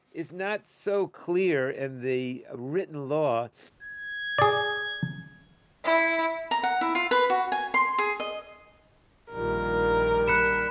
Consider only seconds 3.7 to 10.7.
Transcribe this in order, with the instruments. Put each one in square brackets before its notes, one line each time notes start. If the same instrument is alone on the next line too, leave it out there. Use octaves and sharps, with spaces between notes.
[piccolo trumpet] G#6
[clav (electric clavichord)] G#4 D5
[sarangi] E4
[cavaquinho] A#5
F#5
E4
F4
B4
F#4
G#5
C6
G#4
D#5
[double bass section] A#1 D#3 G3 [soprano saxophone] F4 [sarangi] A#4
[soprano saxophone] B5 [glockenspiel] F#6 C#7 E7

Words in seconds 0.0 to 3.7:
is not so clear in the written law